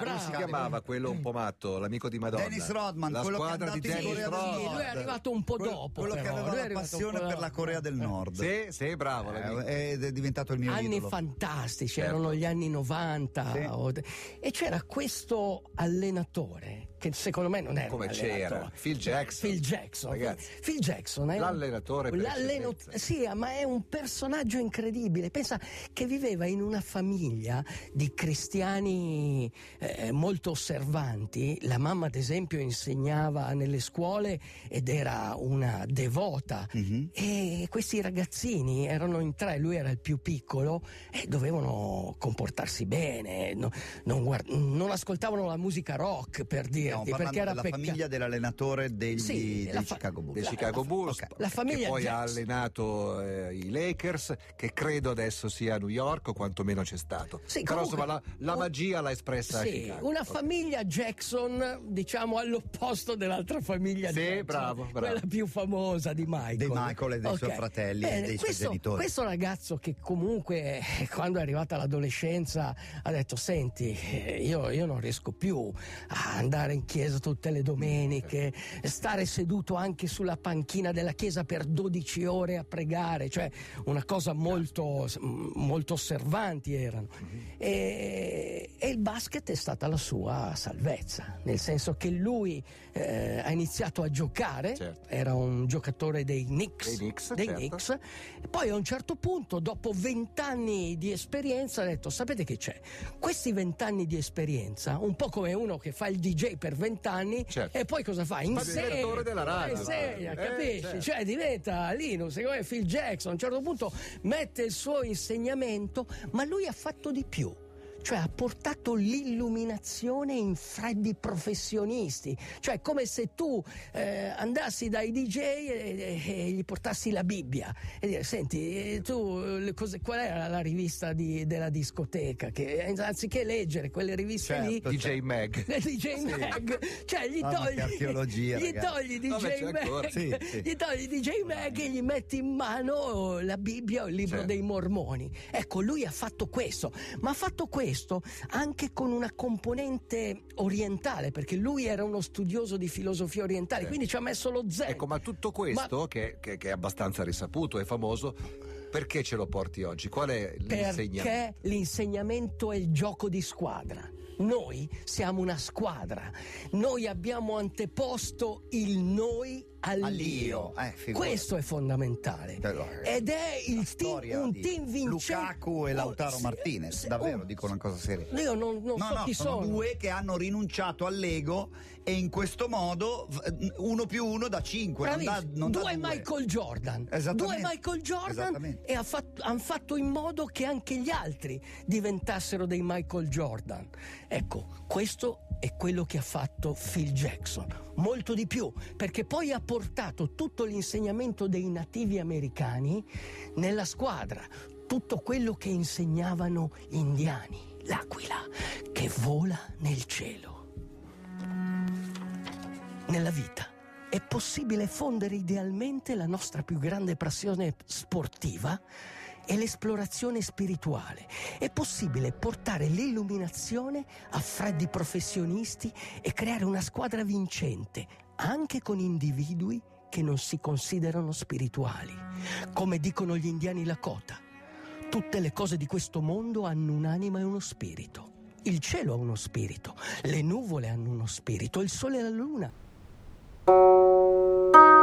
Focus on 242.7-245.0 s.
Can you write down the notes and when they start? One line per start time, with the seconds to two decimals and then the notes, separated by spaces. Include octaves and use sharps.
243.67 F#3
244.74 D#4